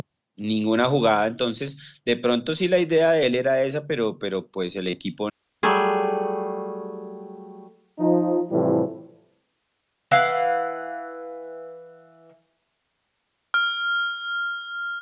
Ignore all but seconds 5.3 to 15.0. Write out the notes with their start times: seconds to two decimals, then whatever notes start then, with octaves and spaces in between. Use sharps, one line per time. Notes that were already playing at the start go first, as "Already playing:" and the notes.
5.63 F#3 G3 A3 G#4
7.99 F3 D#4
8.50 A2 C3 E3 F3 G3
10.11 E3 F5 F#5
13.54 F6